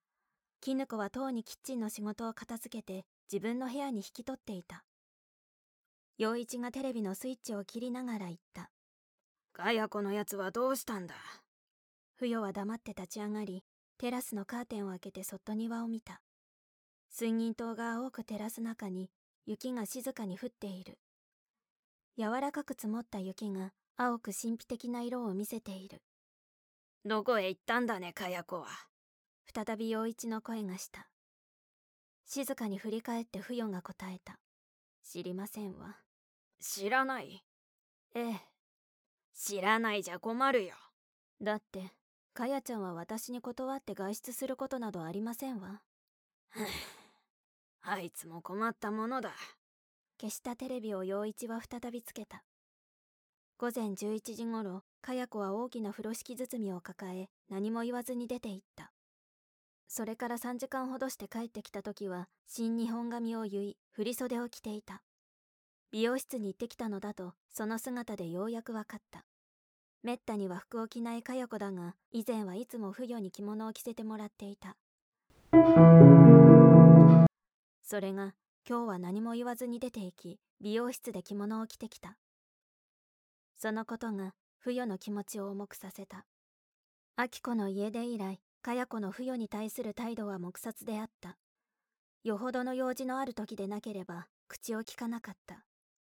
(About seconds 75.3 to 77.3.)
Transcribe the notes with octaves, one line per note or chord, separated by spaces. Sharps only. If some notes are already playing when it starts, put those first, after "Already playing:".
E4
E3
C#3
A#3
E4
E3
E4